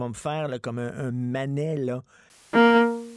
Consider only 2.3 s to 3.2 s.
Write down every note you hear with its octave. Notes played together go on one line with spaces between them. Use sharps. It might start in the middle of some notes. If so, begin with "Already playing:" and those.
A#3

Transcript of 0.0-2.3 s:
vont me faire comme un, un manet, là.